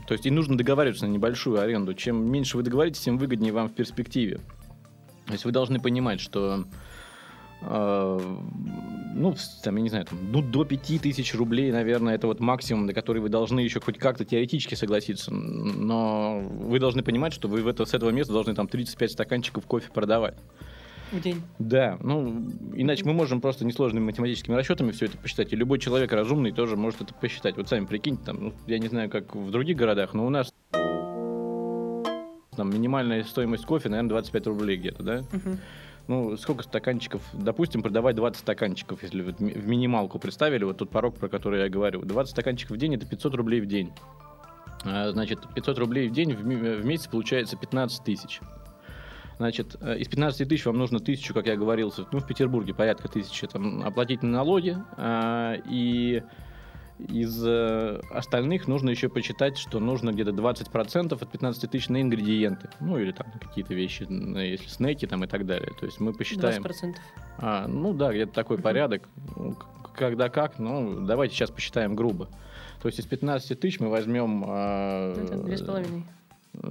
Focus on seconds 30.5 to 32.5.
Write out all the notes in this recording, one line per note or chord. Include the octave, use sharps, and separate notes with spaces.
E2 F3 D#5
A#3
E4 C6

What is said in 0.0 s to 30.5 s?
То есть и нужно договариваться на небольшую аренду. Чем меньше вы договоритесь, тем выгоднее вам в перспективе. То есть вы должны понимать, что э, ну, там, я не знаю, там, ну, до 5000 рублей, наверное, это вот максимум, на который вы должны еще хоть как-то теоретически согласиться. Но вы должны понимать, что вы в это, с этого места должны там 35 стаканчиков кофе продавать. В день. Да, ну, иначе мы можем просто несложными математическими расчетами все это посчитать. И любой человек разумный тоже может это посчитать. Вот сами прикиньте, там, ну, я не знаю, как в других городах, но у нас